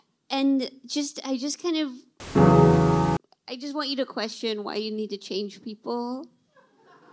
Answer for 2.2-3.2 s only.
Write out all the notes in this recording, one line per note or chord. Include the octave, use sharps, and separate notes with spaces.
E2 C#3 F#3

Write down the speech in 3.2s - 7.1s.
I just want you to question why you need to change people.